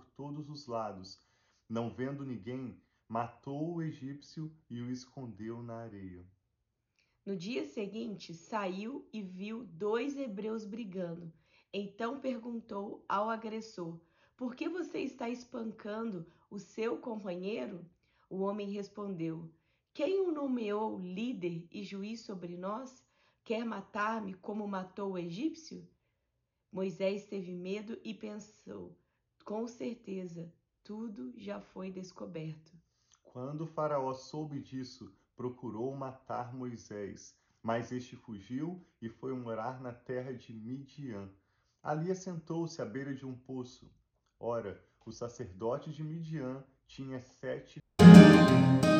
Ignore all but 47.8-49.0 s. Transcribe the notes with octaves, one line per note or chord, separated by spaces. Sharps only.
D#3 F3 F#3 G#3 A#3 G#4
D4 D#4 G4 D5
C4
C3
D#4 D#5